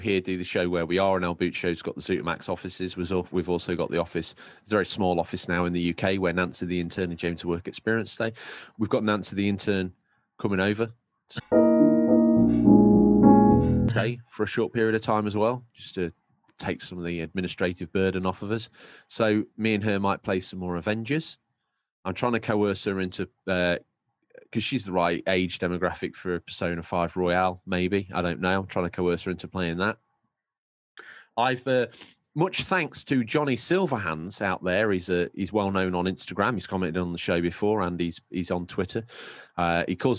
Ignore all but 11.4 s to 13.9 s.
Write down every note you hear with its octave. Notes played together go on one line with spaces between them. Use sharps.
A#3 E4 A#4 D#5
D#3
A#3 E4 A#4 D#5
A#1
A#2 G#3 C#4 E4
A#1
A#2 G#3 C#4 E4
E1